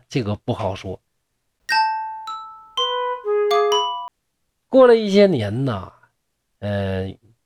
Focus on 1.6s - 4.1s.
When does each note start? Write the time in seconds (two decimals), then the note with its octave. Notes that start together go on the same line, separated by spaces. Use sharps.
1.69 A5 G6 A#6
2.27 E6
2.77 B4 C6
3.24 G#4
3.51 F5 D6
3.72 B5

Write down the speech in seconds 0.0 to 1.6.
这个不好说。